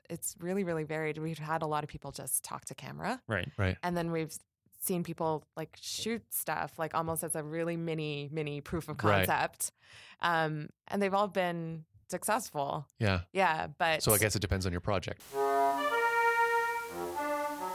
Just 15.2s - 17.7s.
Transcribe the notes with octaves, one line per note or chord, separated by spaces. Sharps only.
C#3
D5
A#4
F2
D4
F#3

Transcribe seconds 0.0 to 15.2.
it's really really varied. We've had a lot of people just talk to camera, Right. Right. And then we've seen people like shoot stuff like almost as a really mini mini proof of Right. concept, um, and they've all been successful. Yeah. Yeah, but So I guess it depends on your project.